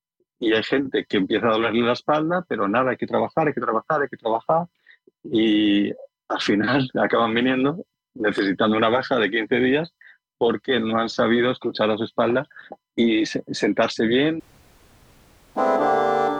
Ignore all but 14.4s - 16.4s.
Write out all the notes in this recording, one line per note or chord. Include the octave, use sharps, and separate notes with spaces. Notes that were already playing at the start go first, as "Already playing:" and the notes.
G#3 A3 B3 C4 D4 E4
D3 A#3 D4 G4